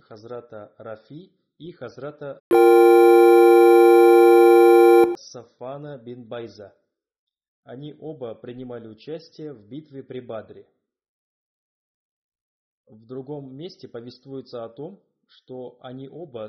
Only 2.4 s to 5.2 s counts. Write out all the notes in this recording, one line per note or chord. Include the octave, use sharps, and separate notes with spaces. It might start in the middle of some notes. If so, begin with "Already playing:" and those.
F4 A#4 G5